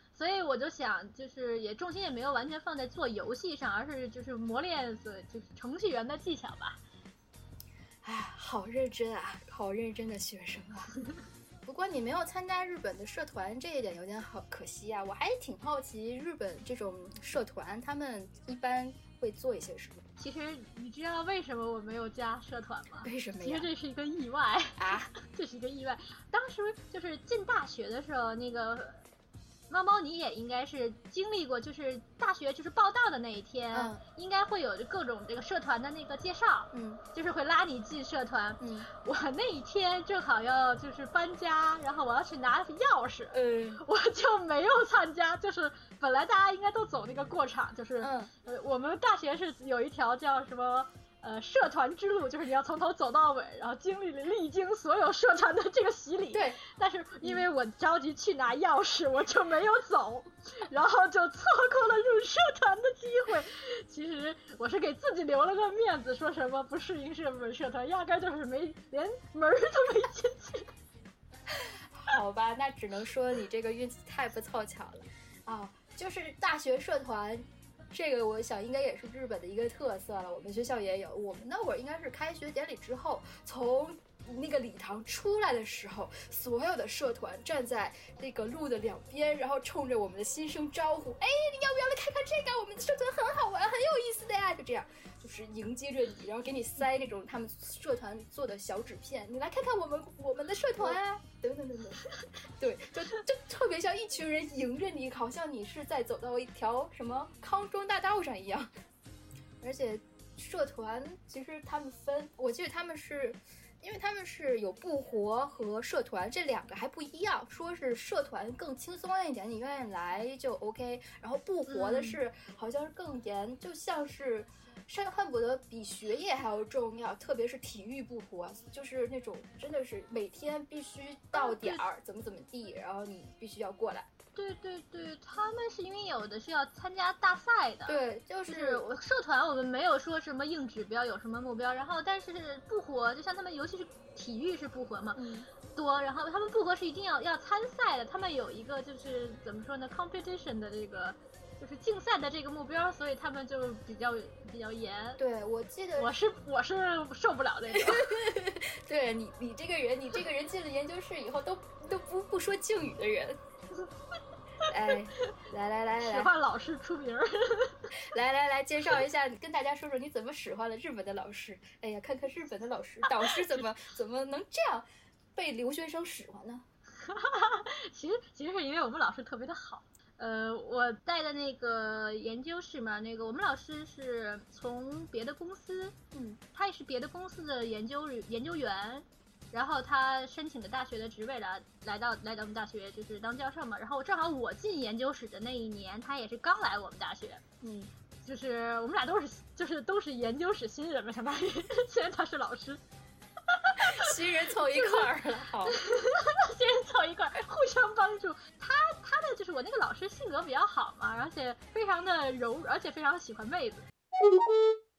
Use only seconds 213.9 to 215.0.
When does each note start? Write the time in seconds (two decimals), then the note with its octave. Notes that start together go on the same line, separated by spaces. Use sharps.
214.13 F#5
214.21 G#4
214.30 F#4
214.39 A#5
214.47 A4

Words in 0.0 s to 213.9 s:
所以我就想，就是也重心也没有完全放在做游戏上，而是就是磨练所就是程序员的技巧吧。哎，好认真啊，好认真的学生啊。不过你没有参加日本的社团，这一点有点好可惜啊。我还挺好奇日本这种社团，他们一般会做一些什么。其实你知道为什么我没有加社团吗？为什么？其实这是一个意外啊， 这是一个意外。当时就是进大学的时候，那个。猫猫，你也应该是经历过，就是大学就是报道的那一天，应该会有各种这个社团的那个介绍，嗯，就是会拉你进社团，嗯，我那一天正好要就是搬家，然后我要去拿钥匙，嗯，我就没有参加，就是本来大家应该都走那个过场，就是，嗯，呃，我们大学是有一条叫什么？呃，社团之路就是你要从头走到尾，然后经历了历经所有社团的这个洗礼。对，但是因为我着急去拿钥匙，我就没有走，然后就错过了入社团的机会。其实我是给自己留了个面子，说什么不适应社本社团，压根就是没连门都没进去。好吧，那只能说你这个运气太不凑巧了啊！就是大学社团。这个我想应该也是日本的一个特色了，我们学校也有。我们那会儿应该是开学典礼之后从。那个礼堂出来的时候，所有的社团站在那个路的两边，然后冲着我们的新生招呼：“哎，你要不要来看看这个？我们的社团很好玩，很有意思的呀！”就这样，就是迎接着你，然后给你塞那种他们社团做的小纸片，你来看看我们我们的社团啊， 等等等等。对，就就特别像一群人迎着你，好像你是在走到一条什么康庄大道上一样。而且社团其实他们分，我记得他们是。因为他们是有部活和社团这两个还不一样，说是社团更轻松一点，你愿意来就 OK。然后部活的是好像是更严，就像是。上恨不得比学业还要重要，特别是体育部活，就是那种真的是每天必须到点儿，怎么怎么地，然后你必须要过来。对对对，他们是因为有的是要参加大赛的，对，就是我社团我们没有说什么硬指标，有什么目标，然后但是不活，就像他们尤其是体育是不活嘛，多，然后他们不活是一定要要参赛的，他们有一个就是怎么说呢，competition 的这个。就是竞赛的这个目标，所以他们就比较比较严。对，我记得我是我是受不了这个。对你，你这个人，你这个人进了研究室以后都都不不说敬语的人。哎，来来来来，使唤老师出名。来来来，介绍一下，跟大家说说你怎么使唤了日本的老师。哎呀，看看日本的老师导师怎么怎么能这样被留学生使唤呢？其实其实是因为我们老师特别的好。呃，我带的那个研究室嘛，那个我们老师是从别的公司，嗯，他也是别的公司的研究研究员，然后他申请的大学的职位来来到来到我们大学就是当教授嘛，然后正好我进研究室的那一年，他也是刚来我们大学，嗯，就是我们俩都是就是都是研究室新人嘛，相当于虽然他是老师。新人凑一块儿了，好，新人凑一块儿，互相帮助。他他的就是我那个老师性格比较好嘛，而且非常的柔，而且非常喜欢妹子。